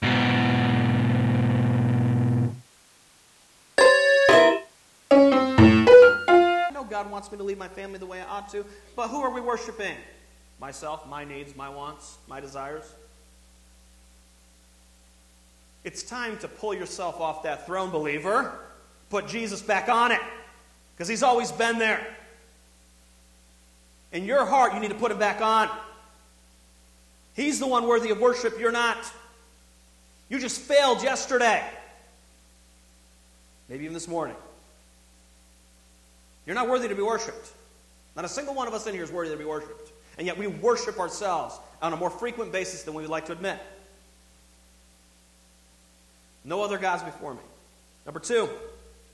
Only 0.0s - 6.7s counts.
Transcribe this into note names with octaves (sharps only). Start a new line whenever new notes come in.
G#2 B2
G4 C5 C#5 A6
D#3 B3 E4 G4 A#4 E5
C#4
C4
A2
B4
F6
F4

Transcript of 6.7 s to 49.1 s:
know God wants me to lead my family the way I ought to. But who are we worshiping? Myself, my needs, my wants, my desires? It's time to pull yourself off that throne, believer put Jesus back on it because he's always been there. In your heart, you need to put him back on. He's the one worthy of worship, you're not. You just failed yesterday. Maybe even this morning. You're not worthy to be worshiped. Not a single one of us in here is worthy to be worshiped. And yet we worship ourselves on a more frequent basis than we would like to admit. No other gods before me. Number two,